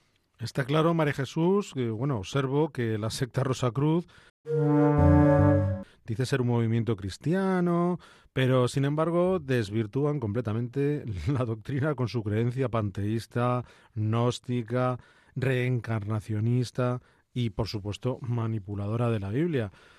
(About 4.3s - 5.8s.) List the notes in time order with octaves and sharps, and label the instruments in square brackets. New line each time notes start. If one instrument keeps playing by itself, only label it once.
[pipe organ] D3 [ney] A#4
[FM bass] F2 [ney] C#5
[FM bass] G2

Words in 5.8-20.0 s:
dice ser un movimiento cristiano, pero sin embargo desvirtúan completamente la doctrina con su creencia panteísta, gnóstica, reencarnacionista y, por supuesto, manipuladora de la Biblia.